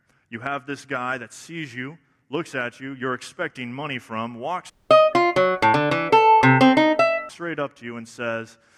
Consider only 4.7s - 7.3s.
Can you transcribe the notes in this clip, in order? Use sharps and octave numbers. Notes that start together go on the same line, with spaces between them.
D#5
F4
F#3
A2
D3
E3
A4
C3
C4
D#4
E5